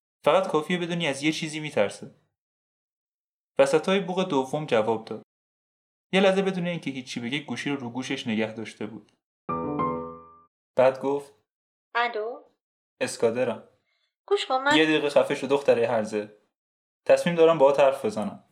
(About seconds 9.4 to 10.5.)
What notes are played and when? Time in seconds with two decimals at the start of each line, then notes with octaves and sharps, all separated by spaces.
9.49 E2 D6
9.64 D3
9.79 E2 C6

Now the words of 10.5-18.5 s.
بعد گفت الو؟ اسکادرم. گوش کن من یه دقیقه خفه شو دختره هرزه تصمیم دارم باهات حرف بزنم.